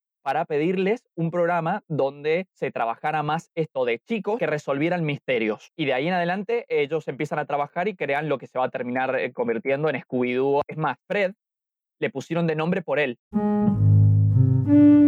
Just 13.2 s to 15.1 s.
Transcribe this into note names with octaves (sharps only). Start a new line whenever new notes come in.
G#3
G#1
C3
D4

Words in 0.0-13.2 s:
para pedirles un programa donde se trabajara más esto de chicos que resolvieran misterios. Y de ahí en adelante ellos empiezan a trabajar y crean lo que se va a terminar eh, convirtiendo en Scooby-Doo. Es más, Fred le pusieron de nombre por él.